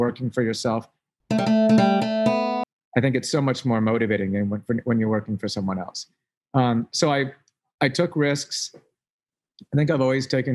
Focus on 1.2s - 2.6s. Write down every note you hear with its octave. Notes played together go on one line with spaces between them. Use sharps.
A3
G3
A3
A3
G3
A3
B3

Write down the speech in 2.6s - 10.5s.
I think it's so much more motivating than when, when you're working for someone else. Um, so I, I took risks. I think I've always taken